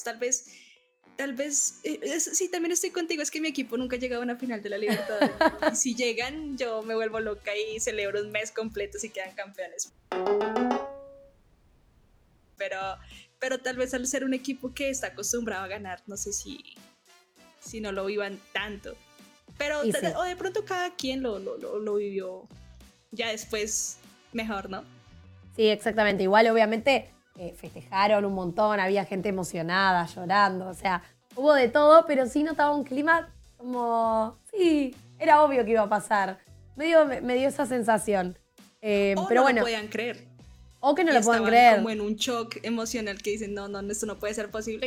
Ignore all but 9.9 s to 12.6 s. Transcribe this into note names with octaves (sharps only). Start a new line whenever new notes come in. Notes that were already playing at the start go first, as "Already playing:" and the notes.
F#3
G#3
A3
B3
C#4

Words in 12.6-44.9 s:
pero, pero tal vez al ser un equipo que está acostumbrado a ganar, no sé si, si no lo vivan tanto. Pero o de pronto cada quien lo, lo, lo, vivió ya después mejor, ¿no? Sí, exactamente. Igual, obviamente, eh, festejaron un montón, había gente emocionada, llorando, o sea, hubo de todo, pero sí notaba un clima como, sí, era obvio que iba a pasar. Me dio, me, dio esa sensación. Eh, o pero no bueno. lo podían creer. O que no lo puedan creer. Como en un shock emocional que dicen, no, no, esto no puede ser posible.